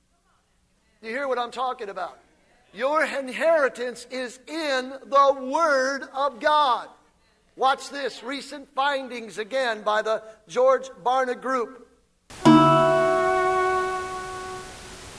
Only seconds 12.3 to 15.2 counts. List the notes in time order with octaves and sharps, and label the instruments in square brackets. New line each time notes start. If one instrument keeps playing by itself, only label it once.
[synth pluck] D3 A#3 D#4 [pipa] E4 [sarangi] F#4